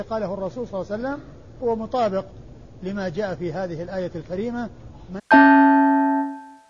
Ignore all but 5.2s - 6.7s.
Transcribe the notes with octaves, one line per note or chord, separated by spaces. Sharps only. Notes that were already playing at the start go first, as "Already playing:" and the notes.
C#4 E5 A5 G6